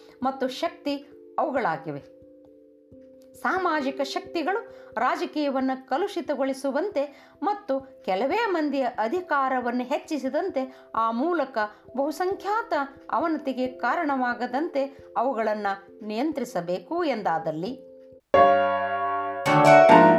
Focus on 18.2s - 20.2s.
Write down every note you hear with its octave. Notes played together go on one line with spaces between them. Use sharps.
G2 C#5 F5
D3 D#3 F#3 A3
F#4 A#4 E5
G#2 F3 A#3 D4 A#5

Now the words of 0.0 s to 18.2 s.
ಮತ್ತು ಶಕ್ತಿ ಅವುಗಳಾಗಿವೆ. ಸಾಮಾಜಿಕ ಶಕ್ತಿಗಳು ರಾಜಕೀಯವನ್ನು ಕಲುಷಿತಗೊಳಿಸುವಂತೆ ಮತ್ತು ಕೆಲವೇ ಮಂದಿಯ ಅಧಿಕಾರವನ್ನು ಹೆಚ್ಚಿಸಿದಂತೆ ಆ ಮೂಲಕ ಬಹುಸಂಖ್ಯಾತ ಅವನತಿಗೆ ಕಾರಣವಾಗದಂತೆ ಅವುಗಳನ್ನು ನಿಯಂತ್ರಿಸಬೇಕು ಎಂದಾದಲ್ಲಿ